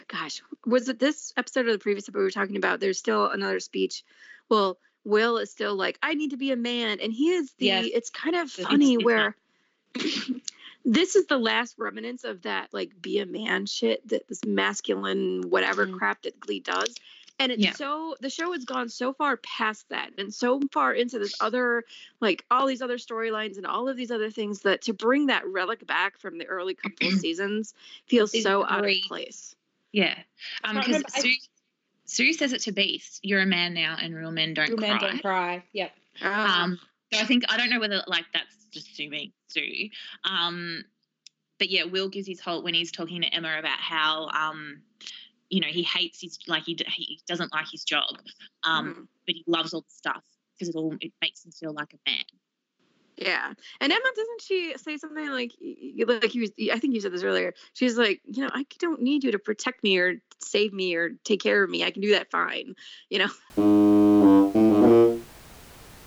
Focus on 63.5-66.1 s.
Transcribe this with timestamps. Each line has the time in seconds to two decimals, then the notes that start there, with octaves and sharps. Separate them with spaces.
63.58 G#2
64.21 G2
64.55 A2
64.70 G#2
64.81 B2
64.86 A#2